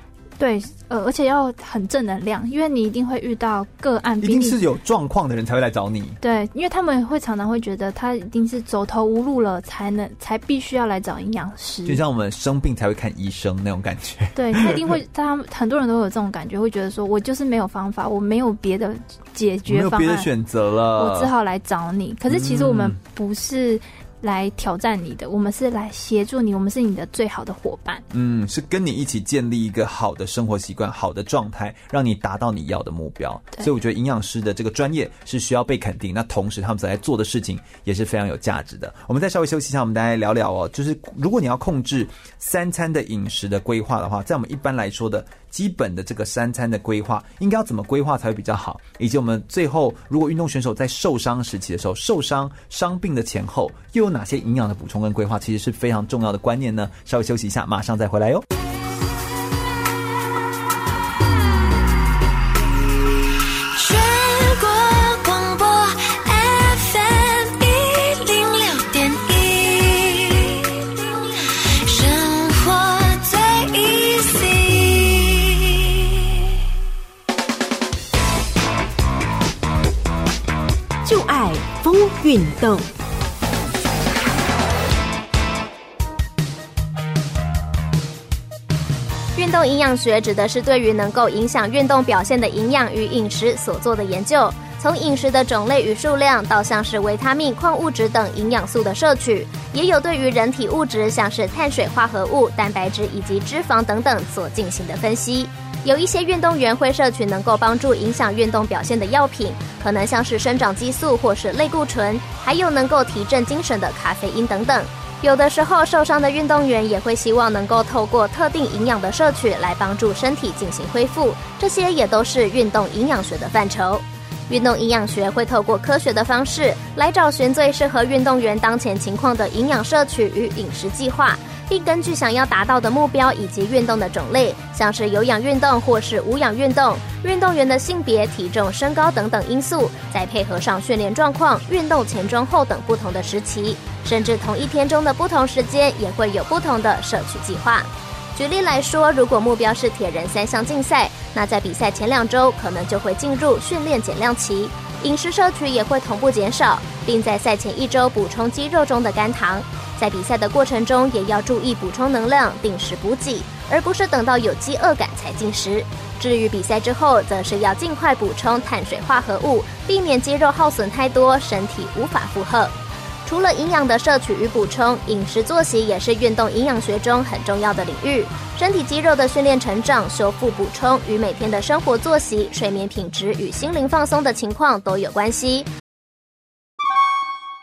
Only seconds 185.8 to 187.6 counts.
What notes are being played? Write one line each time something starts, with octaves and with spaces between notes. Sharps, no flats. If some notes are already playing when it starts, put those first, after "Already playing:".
D6
C#6
G5
C#6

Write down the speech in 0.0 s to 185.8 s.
对，呃，而且要很正能量，因为你一定会遇到个案，一定是有状况的人才会来找你。对，因为他们会常常会觉得他一定是走投无路了，才能才必须要来找营养师。就像我们生病才会看医生那种感觉。对，他一定会， 他很多人都有这种感觉，会觉得说我就是没有方法，我没有别的解决方案，没有别的选择了，我只好来找你。可是其实我们不是。来挑战你的，我们是来协助你，我们是你的最好的伙伴。嗯，是跟你一起建立一个好的生活习惯、好的状态，让你达到你要的目标。所以我觉得营养师的这个专业是需要被肯定。那同时他们在做的事情也是非常有价值的。我们再稍微休息一下，我们大家聊聊哦，就是如果你要控制三餐的饮食的规划的话，在我们一般来说的。基本的这个三餐的规划应该要怎么规划才会比较好？以及我们最后如果运动选手在受伤时期的时候，受伤伤病的前后又有哪些营养的补充跟规划，其实是非常重要的观念呢？稍微休息一下，马上再回来哟。运动，运动营养学指的是对于能够影响运动表现的营养与饮食所做的研究。从饮食的种类与数量，到像是维他命、矿物质等营养素的摄取，也有对于人体物质，像是碳水化合物、蛋白质以及脂肪等等所进行的分析。有一些运动员会摄取能够帮助影响运动表现的药品，可能像是生长激素或是类固醇，还有能够提振精神的咖啡因等等。有的时候受伤的运动员也会希望能够透过特定营养的摄取来帮助身体进行恢复，这些也都是运动营养学的范畴。运动营养学会透过科学的方式来找寻最适合运动员当前情况的营养摄取与饮食计划。并根据想要达到的目标以及运动的种类，像是有氧运动或是无氧运动，运动员的性别、体重、身高等等因素，再配合上训练状况、运动前、中、后等不同的时期，甚至同一天中的不同时间，也会有不同的摄取计划。举例来说，如果目标是铁人三项竞赛，那在比赛前两周可能就会进入训练减量期，饮食摄取也会同步减少，并在赛前一周补充肌肉中的肝糖。在比赛的过程中，也要注意补充能量，定时补给，而不是等到有饥饿感才进食。至于比赛之后，则是要尽快补充碳水化合物，避免肌肉耗损太多，身体无法负荷。除了营养的摄取与补充，饮食作息也是运动营养学中很重要的领域。身体肌肉的训练、成长、修复、补充，与每天的生活作息、睡眠品质与心灵放松的情况都有关系。